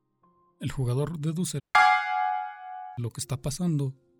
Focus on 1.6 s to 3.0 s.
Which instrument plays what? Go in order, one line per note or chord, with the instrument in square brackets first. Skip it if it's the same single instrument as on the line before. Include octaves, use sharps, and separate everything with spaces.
[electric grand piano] F#5 G#5 D6 F6 G#6 C7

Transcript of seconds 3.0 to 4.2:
lo que está pasando